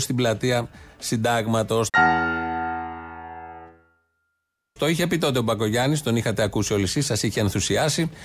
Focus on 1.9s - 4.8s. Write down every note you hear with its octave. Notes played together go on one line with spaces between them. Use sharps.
E2 F#5 A5 F6 A#6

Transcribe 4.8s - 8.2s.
Το είχε πει τότε ο Μπακογιάννης, τον είχατε ακούσει όλοι εσείς, σας είχε ενθουσιάσει.